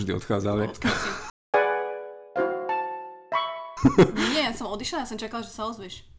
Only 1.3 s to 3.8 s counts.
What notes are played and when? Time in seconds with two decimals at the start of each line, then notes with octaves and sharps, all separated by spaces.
1.54 G#4 B4 D5 F#5 G#5
2.36 E4 F#4 C5 F5
2.69 A5
3.32 E5 B5 C#6 E6